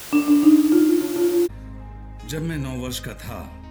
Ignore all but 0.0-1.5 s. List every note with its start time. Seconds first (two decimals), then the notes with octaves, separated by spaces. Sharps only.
0.13 D4
0.28 D4
0.43 D#4
0.72 F4
1.01 F4
1.16 F4
1.31 F4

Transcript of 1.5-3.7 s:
जब मैं नौ वर्ष का था